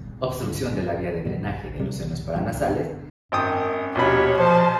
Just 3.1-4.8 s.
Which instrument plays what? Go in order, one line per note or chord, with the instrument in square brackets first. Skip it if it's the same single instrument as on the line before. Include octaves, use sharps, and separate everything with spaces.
[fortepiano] G#1 G5 D#6 [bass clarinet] F#2
[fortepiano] A#1 B2 B5 [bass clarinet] D#2 [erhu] C#5
[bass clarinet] F3 [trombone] C5 [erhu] A5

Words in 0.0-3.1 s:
Obstrucción de la vía de drenaje de los senos paranasales,